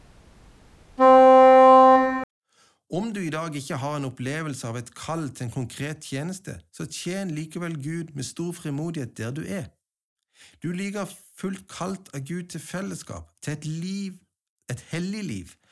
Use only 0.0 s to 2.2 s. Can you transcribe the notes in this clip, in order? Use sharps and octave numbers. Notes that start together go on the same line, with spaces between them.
C4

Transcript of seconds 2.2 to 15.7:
Om du i dag ikke har en opplevelse av et kall til en konkret tjeneste, så tjen likevel Gud med stor frimodighet der du er. Du ligger fullt kalt av Gud til fellesskap, til et liv, et hellig liv,